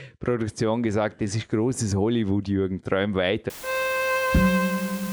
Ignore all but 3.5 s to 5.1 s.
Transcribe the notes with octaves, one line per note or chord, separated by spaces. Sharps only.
C5
F#3 G3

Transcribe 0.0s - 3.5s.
Produktion gesagt, das ist großes Hollywood, Jürgen, träum weiter.